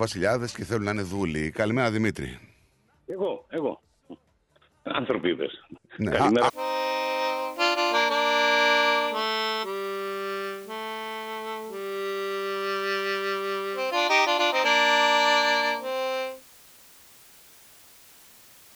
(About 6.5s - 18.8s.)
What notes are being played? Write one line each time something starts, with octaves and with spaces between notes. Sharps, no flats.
C4 D#4
D4 F4
D4 F4
A#3 D4
A#3 D4
A3
G3
A3
G3
C4
D4 F4
D#4 G4
D4 F4
D4 F4
C4 D#4
A#3 D4
C4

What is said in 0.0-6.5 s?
βασιλιάδες και θέλουν να είναι δούλοι. Καλημέρα Δημήτρη. Εγώ, εγώ. Άνθρωποι είπες. Ναι, Καλημέρα,